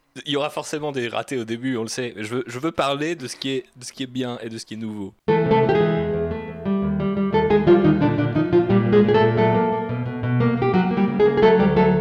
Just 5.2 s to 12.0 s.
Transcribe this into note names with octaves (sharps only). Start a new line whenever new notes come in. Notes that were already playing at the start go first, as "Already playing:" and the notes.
E3 A3 A4
C3
A3 A4
E3
G4
G#3 G#4
E3
E2
E2
A3
E2
G3
D#2
G3
G3
D#2 A3 A4
D#2 G#3 G#4
F3 G3 F4
D#2 D#3 D#4
A#2 D3 D4
A#2 D3 D4
D#3 F3 D#4
A#2 F3 F4
A#2 G3 G4
A#3
G#3 G#4
A#2 G#4
A3 A4
A#2
F#3 A3 A4
A#3
A#3
B2
B2
B2
A#3
A#3 G4
F#3 A#3 F#4
A#3
G3 G4
C#3
G#3 G#4
A#3
G#4
F#3 A3 A4
D2 G3 G4
F#3 A3 A4